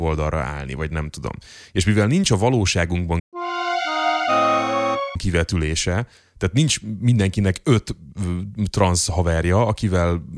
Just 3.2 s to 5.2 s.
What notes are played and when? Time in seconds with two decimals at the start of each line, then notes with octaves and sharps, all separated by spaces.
3.35 F4 F5 F#5
3.87 D#4
4.29 A2 C4 D#5 C#6 D#6
4.69 C#5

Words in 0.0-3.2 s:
oldalra állni, vagy nem tudom. És mivel nincs a valóságunkban